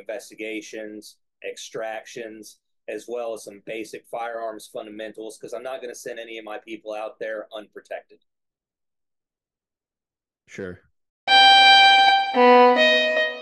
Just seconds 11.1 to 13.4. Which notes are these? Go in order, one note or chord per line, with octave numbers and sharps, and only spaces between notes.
G5
B3
D#5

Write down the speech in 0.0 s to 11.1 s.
investigations, extractions, as well as some basic firearms fundamentals, because I'm not going to send any of my people out there unprotected. Sure.